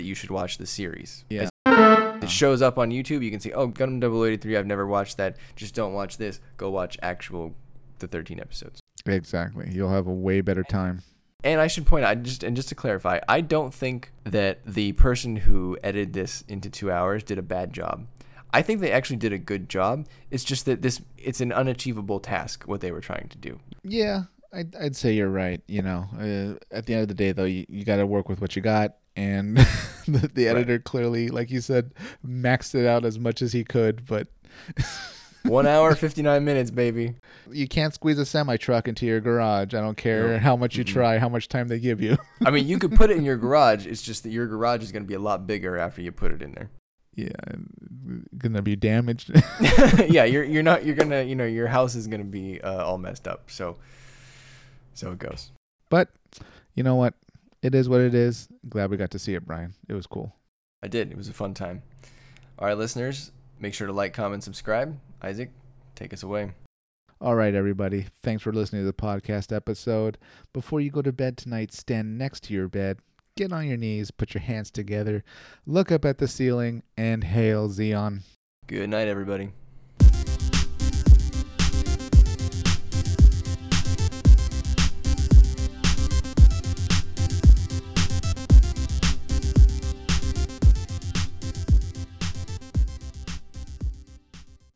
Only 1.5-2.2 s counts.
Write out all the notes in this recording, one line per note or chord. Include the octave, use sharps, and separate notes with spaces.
C4
A#4
A3